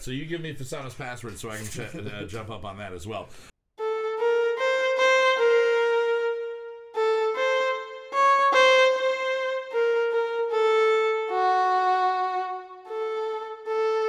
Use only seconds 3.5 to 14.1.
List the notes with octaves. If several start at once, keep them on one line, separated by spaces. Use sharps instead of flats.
A4
A#4
C5
C5
A#4
A4
C5
C#5
C5
C5
A#4
A#4
A4
F#4
A4
A4